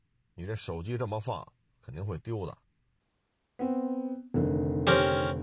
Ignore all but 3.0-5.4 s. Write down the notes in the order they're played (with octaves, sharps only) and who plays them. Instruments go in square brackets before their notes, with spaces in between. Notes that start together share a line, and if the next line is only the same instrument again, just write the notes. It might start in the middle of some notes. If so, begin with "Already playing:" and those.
[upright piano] B3 C4
F1 D3 D#3
[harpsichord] C4 C#4 A#4 [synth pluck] G4 C5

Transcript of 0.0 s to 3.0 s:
你这手机这么放肯定会丢的，